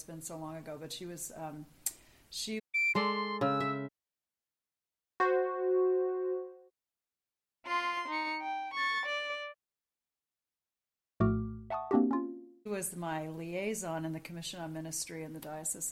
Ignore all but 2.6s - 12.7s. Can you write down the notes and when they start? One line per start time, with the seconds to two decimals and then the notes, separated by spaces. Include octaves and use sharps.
2.74 D7
2.95 G#3 A4 D5 C6
3.41 C#3 E6
3.60 E5
5.20 F#4 C5
7.66 F4 C6
8.08 D#4 C#7
8.42 G5
8.74 C#6 A6
9.06 D5
11.20 A#1 A2 A3 F#4 D6 F6
11.70 E5 F#5 A5 C#6 D#6
11.91 A#3 C4 D4 F#4 G4
12.11 C#4 F4